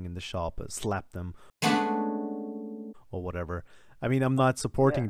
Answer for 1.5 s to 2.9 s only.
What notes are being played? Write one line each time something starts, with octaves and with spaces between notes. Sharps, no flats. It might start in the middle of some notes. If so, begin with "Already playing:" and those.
G#3 A3 B3 C#4 D4 F#4